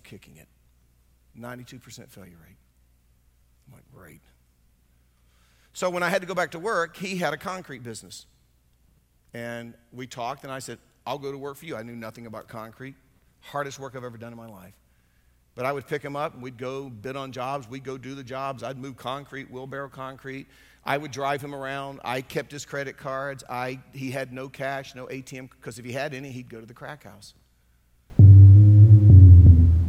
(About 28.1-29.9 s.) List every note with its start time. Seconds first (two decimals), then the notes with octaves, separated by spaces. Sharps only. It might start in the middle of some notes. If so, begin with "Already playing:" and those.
28.19 G2
28.55 G#2
28.83 A2
28.91 G#2
29.10 F#2
29.28 F2
29.46 E2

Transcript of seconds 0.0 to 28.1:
kicking it. 92% failure rate. I'm like, Great. So when I had to go back to work, he had a concrete business. And we talked, and I said, I'll go to work for you. I knew nothing about concrete. Hardest work I've ever done in my life. But I would pick him up and we'd go bid on jobs. We'd go do the jobs. I'd move concrete, wheelbarrow concrete. I would drive him around. I kept his credit cards. I, he had no cash, no ATM, because if he had any, he'd go to the crack house.